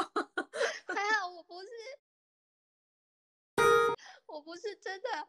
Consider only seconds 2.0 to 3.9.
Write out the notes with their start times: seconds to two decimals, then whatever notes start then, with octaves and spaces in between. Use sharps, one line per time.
3.58 G#4 A#4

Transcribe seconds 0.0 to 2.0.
还好，我不是，